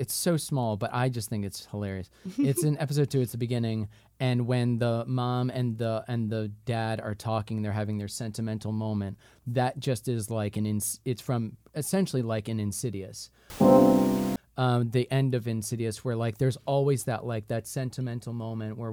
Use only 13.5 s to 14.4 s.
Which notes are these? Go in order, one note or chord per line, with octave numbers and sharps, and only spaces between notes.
C3 G3 B3 C4 D4 F4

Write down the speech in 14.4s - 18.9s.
Um, the end of Insidious, where like there's always that like that sentimental moment where